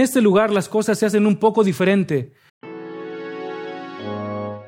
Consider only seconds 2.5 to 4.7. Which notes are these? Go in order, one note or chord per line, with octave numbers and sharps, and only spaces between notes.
C3 E3 F#3 C#4 F#4 A4 C#5
G#2 A#3 C#4 C#6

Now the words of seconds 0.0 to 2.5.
este lugar las cosas se hacen un poco diferente,